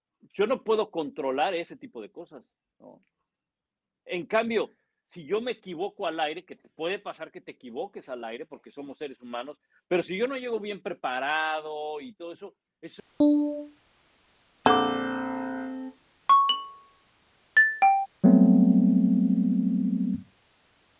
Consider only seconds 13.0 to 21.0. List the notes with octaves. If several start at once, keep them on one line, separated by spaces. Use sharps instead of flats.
D4
A#1 D3 C4 A4 D6
C#6
F#7
A6
G5
F#3 G3 A3 B3 C4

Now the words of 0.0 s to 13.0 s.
yo no puedo controlar ese tipo de cosas. En cambio, si yo me equivoco al aire, que puede pasar que te equivoques al aire porque somos seres humanos, pero si yo no llego bien preparado y todo eso, eso es